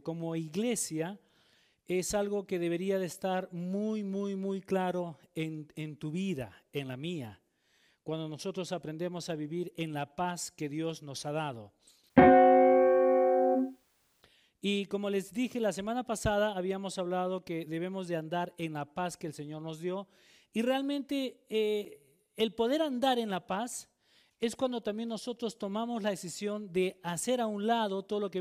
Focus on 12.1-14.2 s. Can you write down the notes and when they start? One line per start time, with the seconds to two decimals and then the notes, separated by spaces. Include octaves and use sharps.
12.18 C4 F#4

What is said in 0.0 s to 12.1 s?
Como iglesia es algo que debería de estar muy, muy, muy claro en, en tu vida, en la mía, cuando nosotros aprendemos a vivir en la paz que Dios nos ha dado.